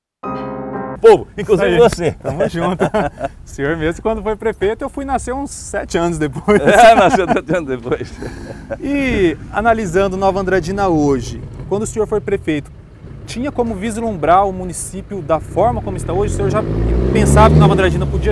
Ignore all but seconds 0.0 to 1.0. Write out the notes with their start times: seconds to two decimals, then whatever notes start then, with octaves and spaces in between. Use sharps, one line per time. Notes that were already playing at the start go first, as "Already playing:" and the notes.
0.23 C#2 C3 G3 C4 D#6
0.73 C3 G3 C4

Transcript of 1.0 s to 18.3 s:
povo, inclusive você. Tamo junto. o senhor mesmo, quando foi prefeito, eu fui nascer uns sete anos depois. É, nasceu sete anos depois. E analisando Nova Andradina hoje, quando o senhor foi prefeito, tinha como vislumbrar o município da forma como está hoje? O senhor já pensava que Nova Andradina podia